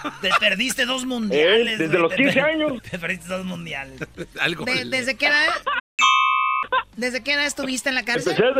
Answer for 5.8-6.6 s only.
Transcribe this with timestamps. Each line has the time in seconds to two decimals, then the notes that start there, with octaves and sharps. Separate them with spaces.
5.99 C6 C#6 D#6 C#7 D7 E7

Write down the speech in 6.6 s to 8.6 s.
¿Desde qué edad estuviste en la cárcel?